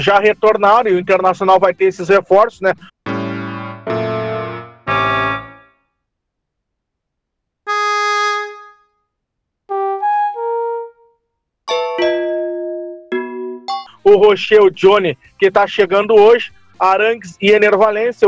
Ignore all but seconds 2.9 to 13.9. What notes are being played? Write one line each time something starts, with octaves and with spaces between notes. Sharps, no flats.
A2 G3 C#4
F#2 A#2 A3
A1 C3 C#4 D6
G#4
G4
G#5
A#4
B4 E5 A5 C#6
F4 D#5
B3 F#4
G5 C#6